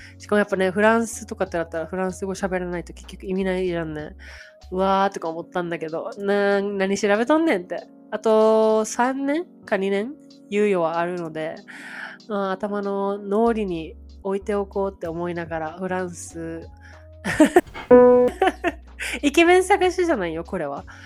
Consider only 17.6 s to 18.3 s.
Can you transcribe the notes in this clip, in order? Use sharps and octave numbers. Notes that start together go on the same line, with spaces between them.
B3